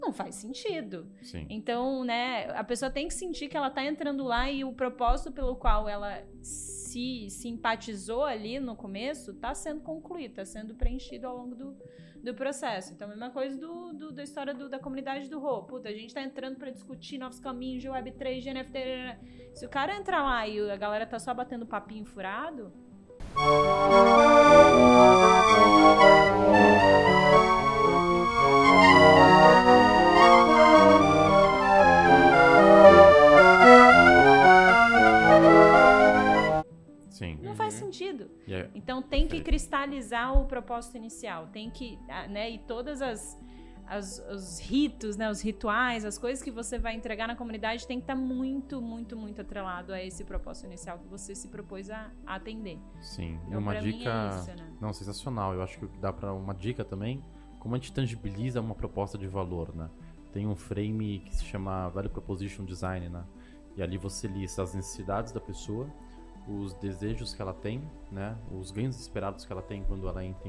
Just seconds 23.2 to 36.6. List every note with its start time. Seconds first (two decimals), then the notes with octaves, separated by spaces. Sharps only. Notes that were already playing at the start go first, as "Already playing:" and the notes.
23.37 D3 C#6
23.63 G3
23.89 A#3 C#6
24.05 C#6
24.16 D4 D6
24.42 E2
24.68 B2
24.95 F#3
25.21 A3
25.47 G#2 C#6
25.74 D#3
26.00 G3 B5
26.26 G#2
26.53 G2 A5
26.79 D3 A#5
27.05 F#3 B5
27.31 A3 C#6
27.57 C#3
27.84 F3
28.10 A#3
28.36 C#3
28.63 F#2 C6
28.81 A#5
28.89 D#3 B5
29.15 F#3 A#5
29.42 B3
29.68 G#2
29.94 F3
30.15 C6
30.21 A#3 C#6
30.32 C6
30.38 C#6
30.47 D#4
30.55 C6
30.73 G2 C#6
30.88 C#6
30.99 D#3 D6
31.26 G3 C#6
31.43 C6
31.52 C4
31.61 A5
31.78 F2 G#5
32.04 C#3 G5
32.31 E3 F5
32.57 G3 D#5
32.83 F2 D5
33.10 D3
33.36 F#3 F5
33.62 B3 E5
33.89 F2 F5
34.06 F#5
34.15 C#3
34.24 G5
34.41 F#3 F#5
34.67 A#3 F5
34.94 A2 F#5
35.05 F5
35.11 F#5
35.20 E3
35.29 D#5
35.41 D#5
35.46 G#3 E5
35.73 C4 F5
35.99 G#2 F#5
36.16 G5
36.25 D#3
36.34 B5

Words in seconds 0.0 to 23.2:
Não faz sentido. Sim. Então, né, a pessoa tem que sentir que ela tá entrando lá e o propósito pelo qual ela se simpatizou ali no começo tá sendo concluído, tá sendo preenchido ao longo do, do processo. Então, a mesma coisa do, do da história do, da comunidade do Rô. Puta, a gente tá entrando para discutir novos caminhos de Web3, de NFT. Se o cara entrar lá e a galera tá só batendo papinho furado,